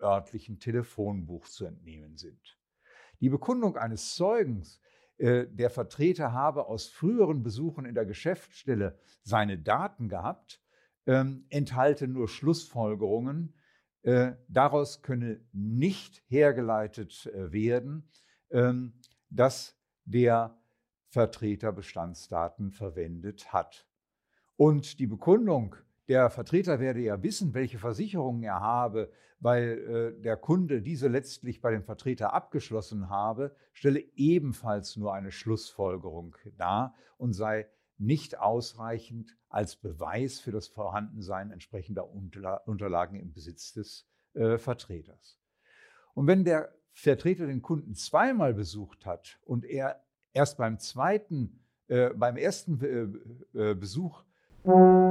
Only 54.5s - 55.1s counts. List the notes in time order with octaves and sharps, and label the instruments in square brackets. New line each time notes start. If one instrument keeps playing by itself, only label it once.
[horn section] F#3